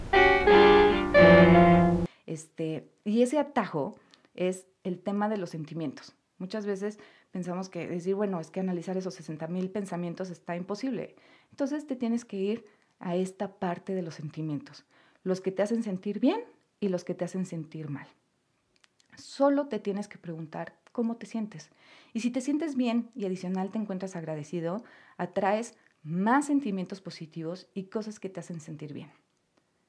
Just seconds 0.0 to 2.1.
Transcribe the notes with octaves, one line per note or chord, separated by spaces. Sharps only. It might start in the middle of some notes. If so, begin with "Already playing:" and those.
C#4 F#4 G4
G3 D4 F4 G#4
F#2 E3 F3 D5
F4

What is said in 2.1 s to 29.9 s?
Este, y ese atajo es el tema de los sentimientos. Muchas veces pensamos que decir, bueno, es que analizar esos 60 mil pensamientos está imposible. Entonces te tienes que ir a esta parte de los sentimientos, los que te hacen sentir bien y los que te hacen sentir mal. Solo te tienes que preguntar cómo te sientes. Y si te sientes bien y adicional te encuentras agradecido, atraes más sentimientos positivos y cosas que te hacen sentir bien.